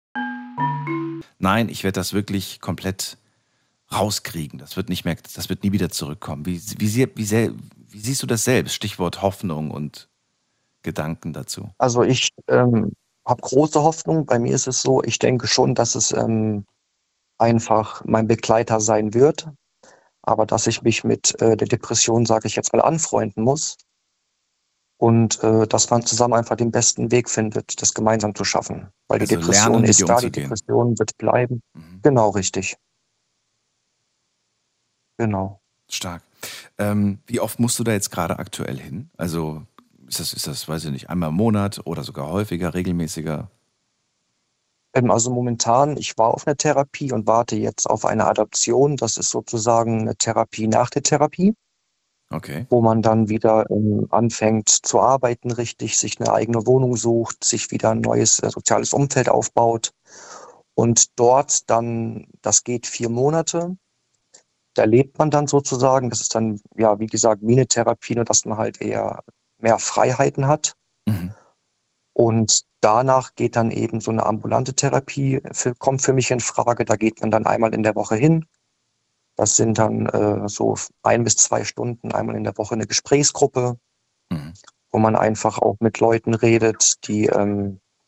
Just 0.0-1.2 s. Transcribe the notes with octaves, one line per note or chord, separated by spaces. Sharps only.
B3
D3 C4
E4